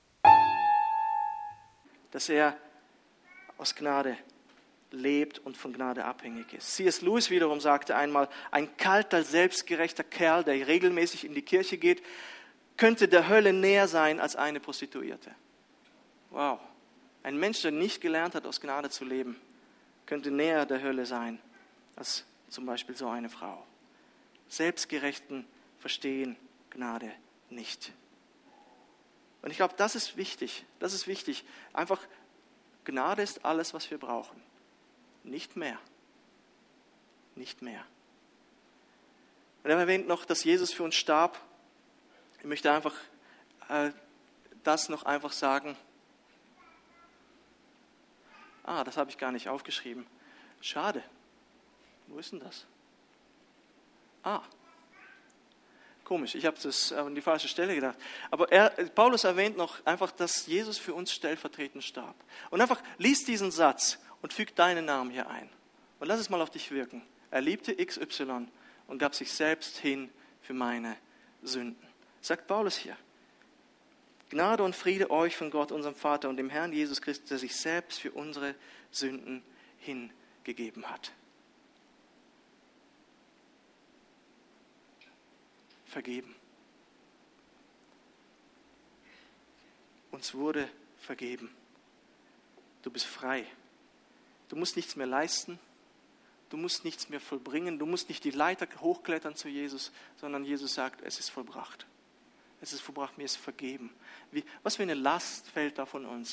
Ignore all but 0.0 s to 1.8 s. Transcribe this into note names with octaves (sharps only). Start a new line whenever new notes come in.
G#5 A5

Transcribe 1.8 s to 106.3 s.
dass er aus Gnade lebt und von Gnade abhängig ist. C.S. Lewis wiederum sagte einmal, ein kalter, selbstgerechter Kerl, der regelmäßig in die Kirche geht, könnte der Hölle näher sein als eine Prostituierte. Wow. Ein Mensch, der nicht gelernt hat, aus Gnade zu leben, könnte näher der Hölle sein als zum Beispiel so eine Frau. Selbstgerechten verstehen Gnade nicht. Und ich glaube, das ist wichtig. Das ist wichtig. Einfach, Gnade ist alles, was wir brauchen. Nicht mehr. Nicht mehr. Und er erwähnt noch, dass Jesus für uns starb. Ich möchte einfach äh, das noch einfach sagen. Ah, das habe ich gar nicht aufgeschrieben. Schade. Wo ist denn das? Ah, komisch, ich habe das an die falsche Stelle gedacht. Aber er, Paulus erwähnt noch einfach, dass Jesus für uns stellvertretend starb. Und einfach lies diesen Satz und füg deinen Namen hier ein. Und lass es mal auf dich wirken. Er liebte XY und gab sich selbst hin für meine Sünden. Sagt Paulus hier. Gnade und Friede euch von Gott, unserem Vater und dem Herrn Jesus Christus, der sich selbst für unsere Sünden hingegeben hat. Vergeben. Uns wurde vergeben. Du bist frei. Du musst nichts mehr leisten. Du musst nichts mehr vollbringen. Du musst nicht die Leiter hochklettern zu Jesus, sondern Jesus sagt, es ist vollbracht. Es ist vollbracht, mir ist vergeben. Wie, was für eine Last fällt da von uns?